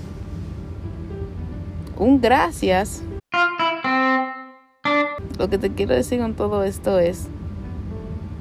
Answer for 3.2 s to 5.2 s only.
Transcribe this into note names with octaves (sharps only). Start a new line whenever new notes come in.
F4
E4
C4
D4